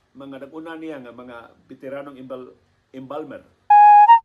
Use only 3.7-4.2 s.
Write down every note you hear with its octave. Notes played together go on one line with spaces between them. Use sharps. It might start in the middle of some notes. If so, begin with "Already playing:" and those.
Already playing: G#5
A#5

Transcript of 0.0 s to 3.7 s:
mga naguna niya nga mga veteranong imbal embalmer.